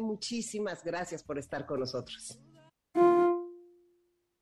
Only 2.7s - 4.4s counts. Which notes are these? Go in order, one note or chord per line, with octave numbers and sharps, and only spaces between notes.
F4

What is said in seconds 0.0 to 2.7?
muchísimas gracias por estar con nosotros.